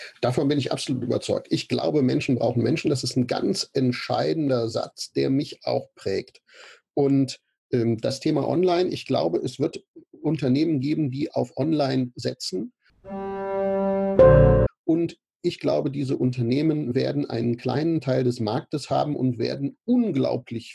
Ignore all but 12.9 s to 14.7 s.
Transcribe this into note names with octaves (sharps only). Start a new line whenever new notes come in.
G3
A#1 D3 F#3 C5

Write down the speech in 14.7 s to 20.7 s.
Und ich glaube, diese Unternehmen werden einen kleinen Teil des Marktes haben und werden unglaublich